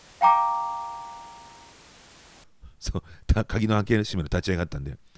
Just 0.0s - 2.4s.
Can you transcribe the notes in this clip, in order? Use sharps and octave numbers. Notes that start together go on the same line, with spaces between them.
F5 G5 A#5 D6